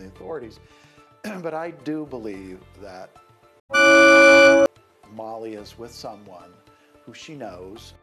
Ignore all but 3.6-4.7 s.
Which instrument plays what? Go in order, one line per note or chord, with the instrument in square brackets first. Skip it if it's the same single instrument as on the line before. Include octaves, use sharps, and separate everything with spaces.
[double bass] C#4 E4 [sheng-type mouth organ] D6 F#6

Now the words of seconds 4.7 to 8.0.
Molly is with someone who she knows.